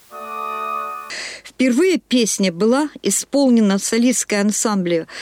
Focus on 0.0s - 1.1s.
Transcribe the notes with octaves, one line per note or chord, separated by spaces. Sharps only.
A3 F#4 D5 D6 D#6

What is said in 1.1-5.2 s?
Впервые песня была исполнена в солистской ансамбле